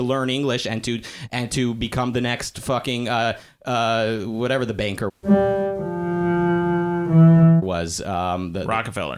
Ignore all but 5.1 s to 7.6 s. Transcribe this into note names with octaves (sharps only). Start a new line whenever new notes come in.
G3
F3
E3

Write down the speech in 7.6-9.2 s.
was um, the, Rockefeller.